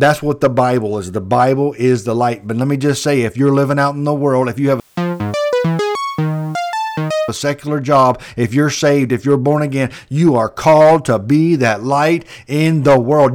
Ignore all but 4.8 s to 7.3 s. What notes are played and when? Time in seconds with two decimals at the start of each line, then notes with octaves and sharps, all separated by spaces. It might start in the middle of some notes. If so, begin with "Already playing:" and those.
4.97 F3
5.20 G#2
5.34 D5
5.53 B4
5.64 E3
5.79 G#4
5.95 C#6
6.18 D#3
6.55 F5
6.73 A5
6.97 D#3
7.10 D#5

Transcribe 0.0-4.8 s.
That's what the Bible is. The Bible is the light. But let me just say if you're living out in the world, if you have